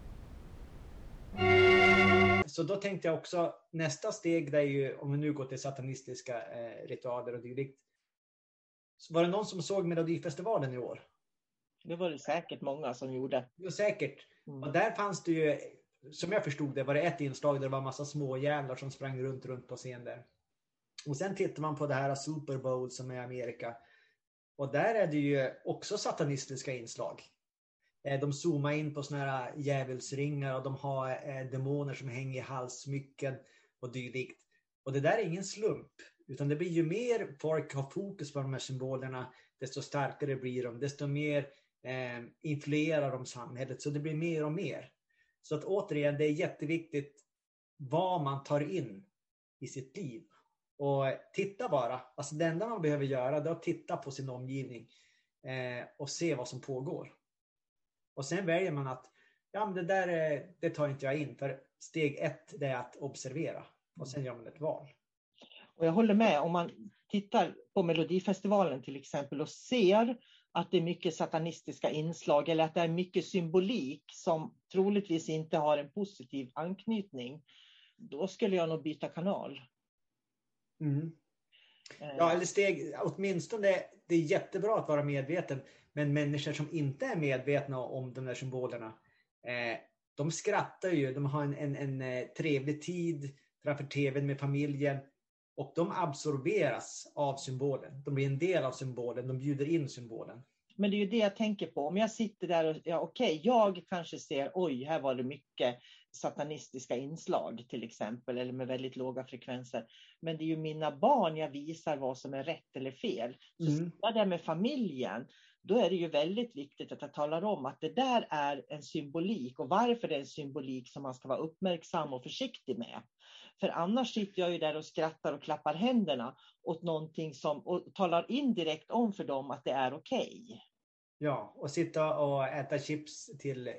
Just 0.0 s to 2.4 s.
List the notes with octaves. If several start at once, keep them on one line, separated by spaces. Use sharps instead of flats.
G2 F#4 F5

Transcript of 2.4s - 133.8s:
så då tänkte jag också, nästa steg, det är ju, om vi nu går till satanistiska eh, ritualer och dylikt. Var det någon som såg Melodifestivalen i år? Det var det säkert många som gjorde. Ja, säkert. Mm. Och där fanns det ju, som jag förstod det, var det ett inslag där det var massa småjävlar som sprang runt, runt på scen där. Och sen tittar man på det här Super Bowl som är i Amerika. Och där är det ju också satanistiska inslag. Eh, de zoomar in på såna här eh, djävulsringar och de har eh, demoner som hänger i halssmycken och dylikt. Och det där är ingen slump. Utan det blir ju mer folk har fokus på de här symbolerna, desto starkare blir de. Desto mer eh, influerar de samhället. Så det blir mer och mer. Så att återigen, det är jätteviktigt vad man tar in i sitt liv. Och titta bara. Alltså det enda man behöver göra är att titta på sin omgivning eh, och se vad som pågår. Och sen väljer man att ja, men det där det tar inte jag in. För steg ett det är att observera och sen gör man ett val. Och jag håller med, om man tittar på Melodifestivalen till exempel och ser att det är mycket satanistiska inslag eller att det är mycket symbolik som troligtvis inte har en positiv anknytning, då skulle jag nog byta kanal. Mm. Ja, eller steg, åtminstone det är jättebra att vara medveten, men människor som inte är medvetna om de där symbolerna, eh, de skrattar ju, de har en, en, en eh, trevlig tid framför tvn med familjen och de absorberas av symbolen. De blir en del av symbolen, de bjuder in symbolen. Men det är ju det jag tänker på. Om jag sitter där och, ja okej, okay, jag kanske ser, oj, här var det mycket satanistiska inslag till exempel, eller med väldigt låga frekvenser. Men det är ju mina barn jag visar vad som är rätt eller fel. Så mm. där med familjen, då är det ju väldigt viktigt att jag talar om att det där är en symbolik och varför det är en symbolik som man ska vara uppmärksam och försiktig med. För annars sitter jag ju där och skrattar och klappar händerna åt någonting som och talar indirekt om för dem att det är okej. Okay. Ja, och sitta och äta chips till